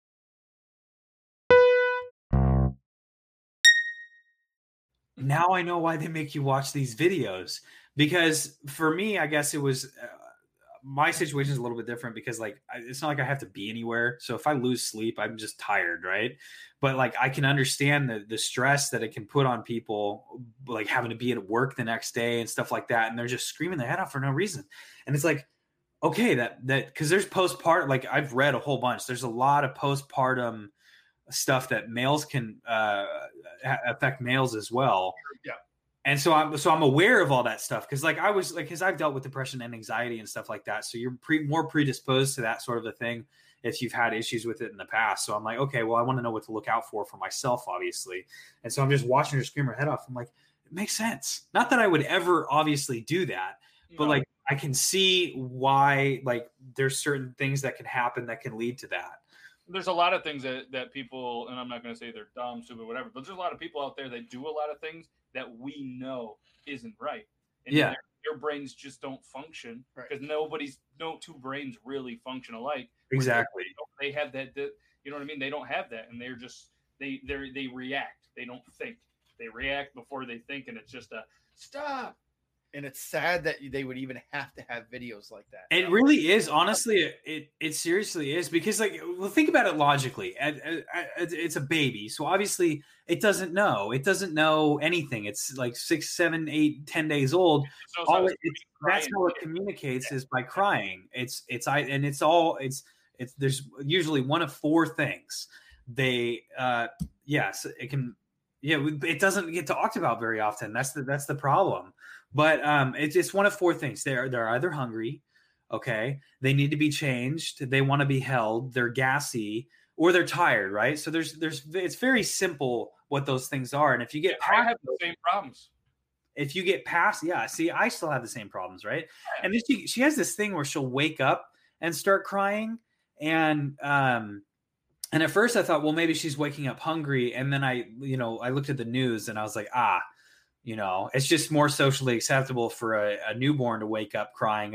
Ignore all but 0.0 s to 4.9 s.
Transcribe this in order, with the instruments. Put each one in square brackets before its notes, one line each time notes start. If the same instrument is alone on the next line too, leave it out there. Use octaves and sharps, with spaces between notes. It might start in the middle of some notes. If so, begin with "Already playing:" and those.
[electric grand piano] B4
[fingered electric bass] C2
[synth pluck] A#6